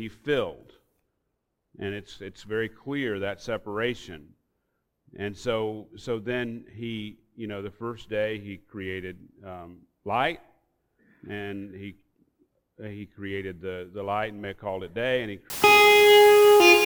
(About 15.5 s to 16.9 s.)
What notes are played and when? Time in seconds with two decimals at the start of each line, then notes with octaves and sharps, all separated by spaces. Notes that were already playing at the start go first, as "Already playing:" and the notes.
15.64 G#4
16.60 F4